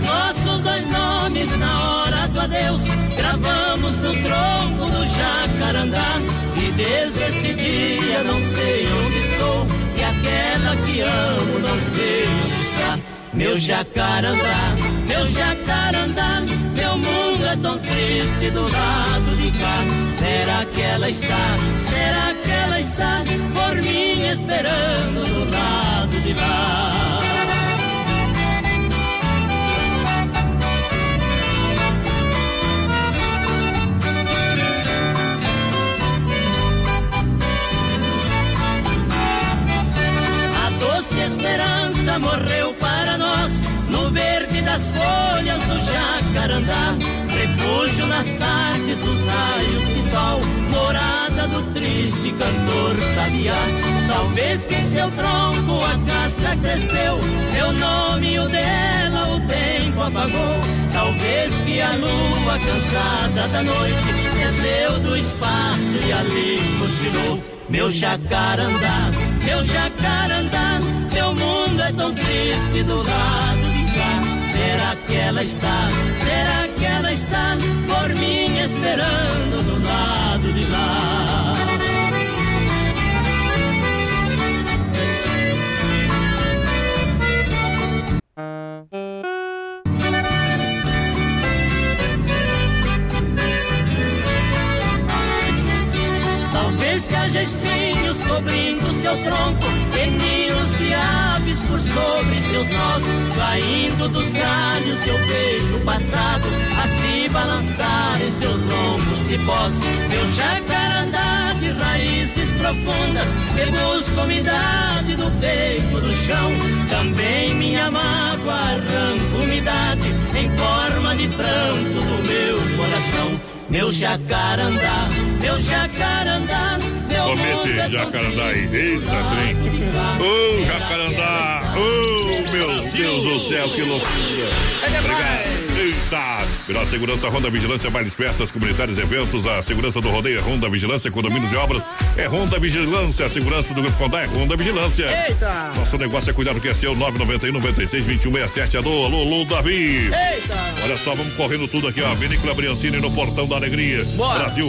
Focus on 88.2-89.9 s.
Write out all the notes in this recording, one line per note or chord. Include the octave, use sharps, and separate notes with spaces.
D#3
G3
F#4